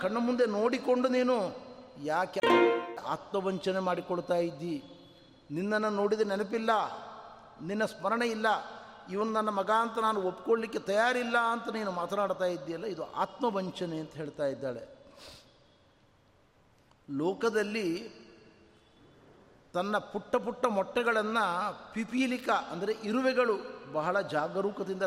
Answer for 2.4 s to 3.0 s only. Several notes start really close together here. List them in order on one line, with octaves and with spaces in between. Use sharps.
A#4 C5 F4